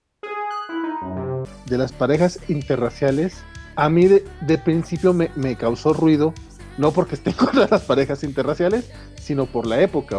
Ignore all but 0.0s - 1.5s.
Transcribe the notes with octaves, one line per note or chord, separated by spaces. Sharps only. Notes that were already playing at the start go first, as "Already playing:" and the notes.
G#4
F#6
E4
D#4
F#2
C3